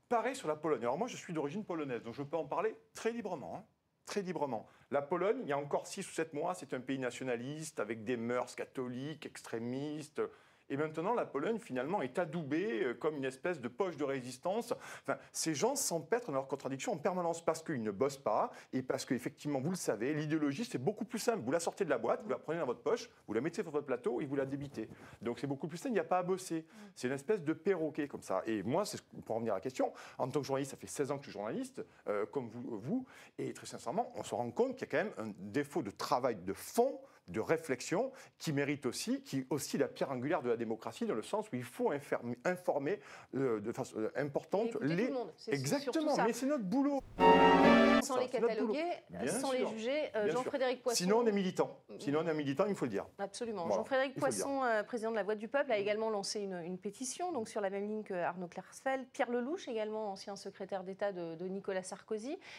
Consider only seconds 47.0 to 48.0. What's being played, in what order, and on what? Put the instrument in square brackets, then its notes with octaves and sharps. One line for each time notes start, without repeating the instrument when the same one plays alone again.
[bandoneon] F2 F#3 [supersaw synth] C#4 G4 E5 [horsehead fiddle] A4 A#5
[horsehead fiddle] A#3 D5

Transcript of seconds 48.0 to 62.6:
Sans les cataloguer, sans les juger. Euh, Jean-Frédéric Poisson. Sinon, on est militant. Sinon, on est militant, il faut le dire. Absolument. Jean-Frédéric Poisson, président de la Voix du Peuple, a également lancé une, pétition, donc sur la même ligne que Arnaud Klarsfeld. Pierre Lelouch, également ancien secrétaire d'État de, de Nicolas Sarkozy.